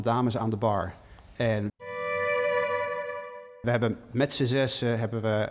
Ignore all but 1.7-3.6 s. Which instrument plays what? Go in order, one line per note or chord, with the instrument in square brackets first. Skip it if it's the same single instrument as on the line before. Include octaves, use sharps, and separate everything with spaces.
[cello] B4 D5